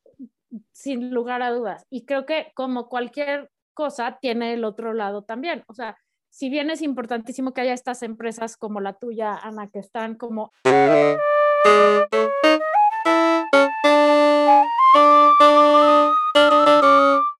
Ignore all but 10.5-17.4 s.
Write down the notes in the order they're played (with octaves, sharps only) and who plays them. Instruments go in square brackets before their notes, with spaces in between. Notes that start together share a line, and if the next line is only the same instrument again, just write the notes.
[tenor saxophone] C3
[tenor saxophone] C#3 [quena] F#5
[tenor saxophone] D#3 [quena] E5
[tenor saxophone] D3
[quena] D#5
D5
[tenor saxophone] G#3
[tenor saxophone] A3 [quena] C#5
[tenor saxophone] D#4
[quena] D#5
G#5
A5
[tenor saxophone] E4 [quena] A5
[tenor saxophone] C#4 [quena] A5
[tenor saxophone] D4
[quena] G#5
A#5
C6
[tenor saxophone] D4 [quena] D6
[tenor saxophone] D4
[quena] E6
D#6
[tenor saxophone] D4 [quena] F6
[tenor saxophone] D4 [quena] D#6
[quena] E6
[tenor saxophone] D4
[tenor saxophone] C#4 [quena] D6
[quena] D#6
D6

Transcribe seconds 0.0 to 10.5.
Sin lugar a dudas. Y creo que como cualquier cosa, tiene el otro lado también. O sea, si bien es importantísimo que haya estas empresas como la tuya, Ana, que están como